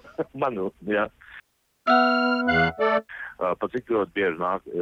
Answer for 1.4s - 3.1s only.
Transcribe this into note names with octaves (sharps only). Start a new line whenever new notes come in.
B3 E5 F#5 F6
E2 F5 F#6
A3 A4 D5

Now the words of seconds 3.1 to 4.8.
pat cik ļoti bieži nāk,